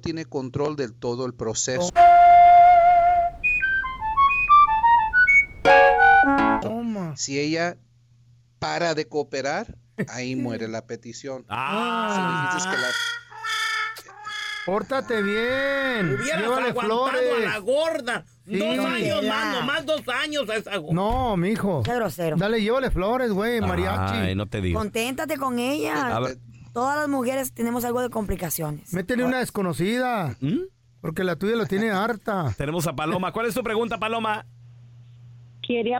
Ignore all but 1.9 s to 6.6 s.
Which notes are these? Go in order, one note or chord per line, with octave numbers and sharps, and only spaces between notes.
F5
D#7
G6
C6
A5
C#6
D#7
D6
A5
A#5
A5
F#6
C#7
G4 A#4 C#5 F#5 G#5
G5 F#6
C#4
A2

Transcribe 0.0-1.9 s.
tiene control de todo el proceso.